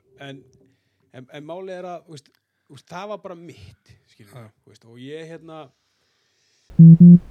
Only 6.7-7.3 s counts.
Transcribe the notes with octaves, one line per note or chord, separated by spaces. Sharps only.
E3
F3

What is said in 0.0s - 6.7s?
en, en, en málið er að veist, það var bara mitt skilur, Já. og ég hérna